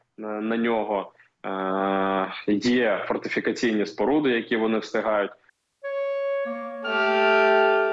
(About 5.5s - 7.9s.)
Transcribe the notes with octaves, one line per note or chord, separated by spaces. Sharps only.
C#5
A#3
A3 G4 F6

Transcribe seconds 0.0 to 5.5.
на нього. Е, є фортифікаційні споруди, які вони встигають.